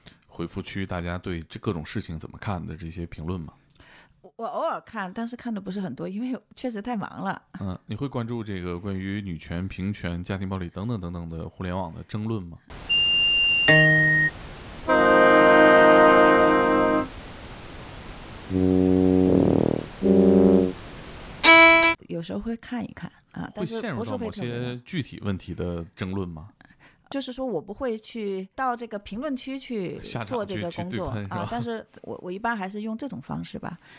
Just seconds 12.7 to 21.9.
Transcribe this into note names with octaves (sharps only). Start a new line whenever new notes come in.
F7
D#3 A#6
G#2 D#3 F3 C4 D#4
F#2
D#1
F#2 G3
E4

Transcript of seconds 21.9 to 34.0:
有时候会看一看啊，但是会陷入到某些具体问题的争论吗？就是说我不会去到这个评论区去做这个工作啊，但是我我一般还是用这种方式吧，